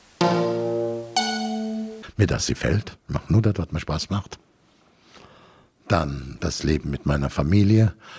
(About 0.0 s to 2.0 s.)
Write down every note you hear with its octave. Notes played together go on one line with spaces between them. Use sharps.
A#2 F3
A3 F#5